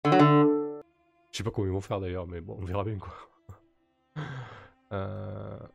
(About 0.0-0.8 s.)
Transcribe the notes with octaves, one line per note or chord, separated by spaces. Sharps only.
D3
F#3
D3